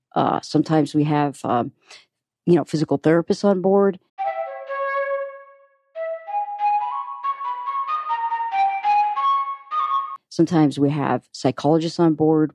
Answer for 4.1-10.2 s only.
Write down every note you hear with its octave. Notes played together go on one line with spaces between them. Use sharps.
G5
E5
C#5
C#5
E5
G#5
G#5
B5
C#6
C#6
B5
C#6
D#6
A#5
A#5
G5
G#5
C#6
D#6
C#6